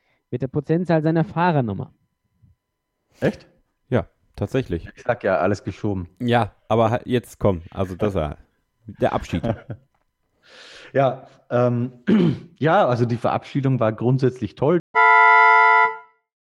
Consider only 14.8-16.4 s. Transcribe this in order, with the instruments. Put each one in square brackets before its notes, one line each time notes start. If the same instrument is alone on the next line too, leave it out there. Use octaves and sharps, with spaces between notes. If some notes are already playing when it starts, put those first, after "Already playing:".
[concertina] A4 F5 B5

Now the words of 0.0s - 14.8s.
mit der Prozentzahl seiner Fahrernummer. Echt? Tatsächlich. Ich sag ja, alles geschoben. Ja, aber jetzt komm, also das war der Abschied. Ja, ähm, ja, also die Verabschiedung war grundsätzlich toll.